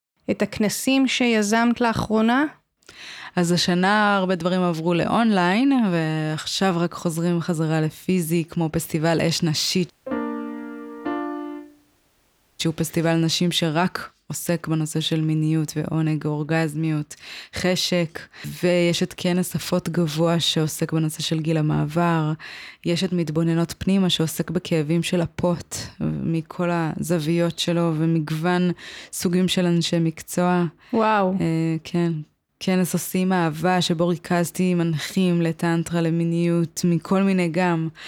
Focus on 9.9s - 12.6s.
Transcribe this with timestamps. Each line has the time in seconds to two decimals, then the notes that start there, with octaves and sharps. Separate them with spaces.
10.06 C4
10.11 A#3 D4
11.05 D4 F4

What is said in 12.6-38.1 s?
שהוא פסטיבל נשים שרק עוסק בנושא של מיניות ועונג, אורגזמיות, חשק, ויש את כנס שפות גבוה שעוסק בנושא של גיל המעבר, יש את מתבוננות פנימה שעוסק בכאבים של הפוט, מכל הזוויות שלו, ומגוון סוגים של אנשי מקצוע. וואו. Uh, כן. כנס עושים אהבה, שבו ריכזתי מנחים לטנטרה, למיניות, מכל מיני גם.